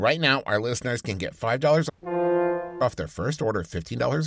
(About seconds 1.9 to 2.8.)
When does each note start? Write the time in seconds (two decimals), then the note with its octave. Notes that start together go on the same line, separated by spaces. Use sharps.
2.03 E3 F3 F4